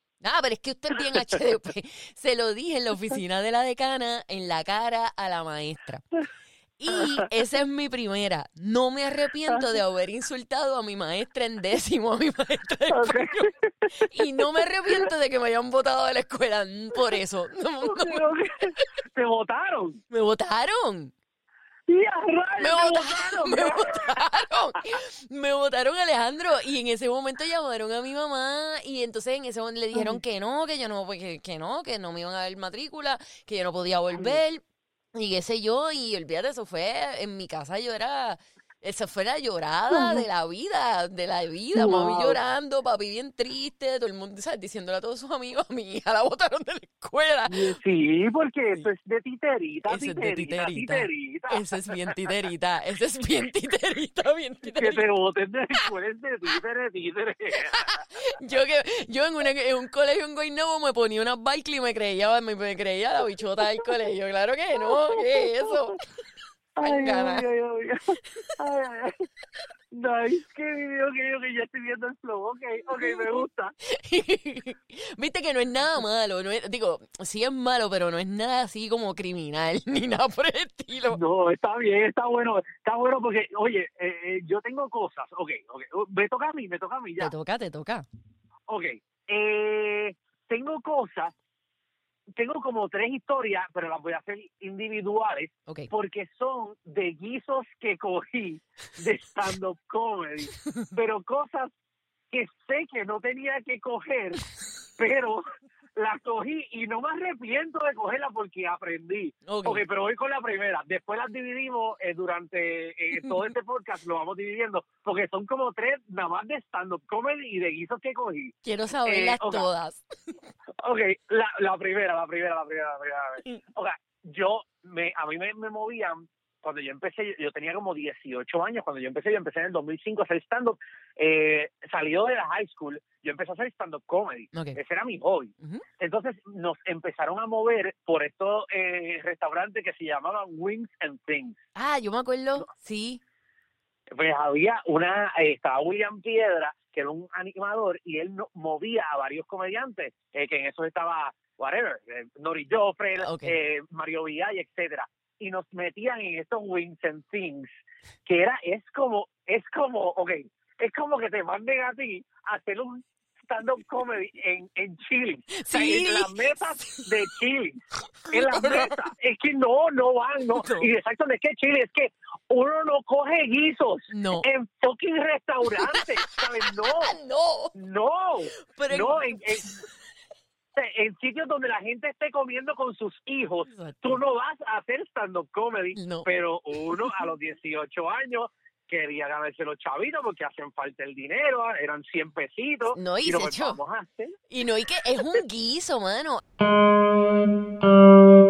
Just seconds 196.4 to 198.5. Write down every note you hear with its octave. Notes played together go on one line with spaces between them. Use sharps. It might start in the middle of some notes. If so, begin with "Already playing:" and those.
G#3
G3